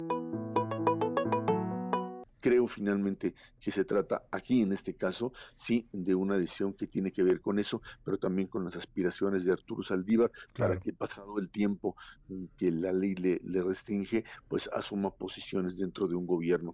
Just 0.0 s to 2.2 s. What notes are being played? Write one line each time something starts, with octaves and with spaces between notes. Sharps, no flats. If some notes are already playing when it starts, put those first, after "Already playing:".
Already playing: E3
B3 B4
A2
A2 B4
C#5
E3
B4
B3 A4
C#5
A2
B4
F#3 A4
B3
F#4 B4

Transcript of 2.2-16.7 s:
creo finalmente que se trata aquí, en este caso, sí, de una decisión que tiene que ver con eso, pero también con las aspiraciones de Arturo Saldívar para que pasado el tiempo mm, que la ley le, le, restringe, pues asuma posiciones dentro de un gobierno.